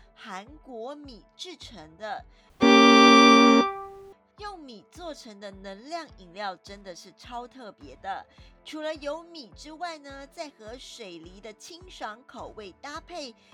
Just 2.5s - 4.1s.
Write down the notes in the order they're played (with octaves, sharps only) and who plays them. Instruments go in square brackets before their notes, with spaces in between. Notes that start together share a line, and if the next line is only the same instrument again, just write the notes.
[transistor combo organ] A#3 C#4 [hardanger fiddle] G4 D6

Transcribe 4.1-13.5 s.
用米做成的能量饮料真的是超特别的。除了有米之外呢，再和水梨的清爽口味搭配，